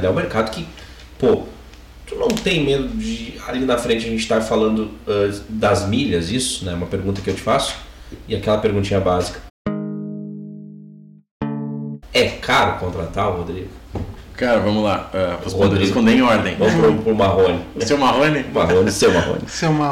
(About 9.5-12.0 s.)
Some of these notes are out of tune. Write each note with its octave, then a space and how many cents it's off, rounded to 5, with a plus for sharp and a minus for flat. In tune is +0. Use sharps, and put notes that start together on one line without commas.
D#3 +0 G#3 -10
D3 -35 A3 +0